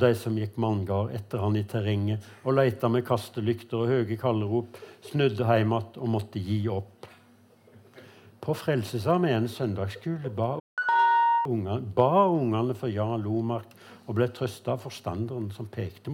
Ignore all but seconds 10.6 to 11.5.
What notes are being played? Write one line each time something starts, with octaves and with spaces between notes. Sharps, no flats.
F#6
A#5
A#5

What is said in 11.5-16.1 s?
ungene for Jan Lomark og ble trøsta av forstanderen som pekte